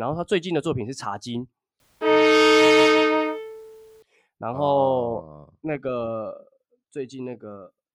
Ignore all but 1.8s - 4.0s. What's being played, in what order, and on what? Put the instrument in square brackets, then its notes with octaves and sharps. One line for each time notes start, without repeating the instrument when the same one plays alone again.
[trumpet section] D#4 [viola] A4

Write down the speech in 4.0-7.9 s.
然后那个最近那个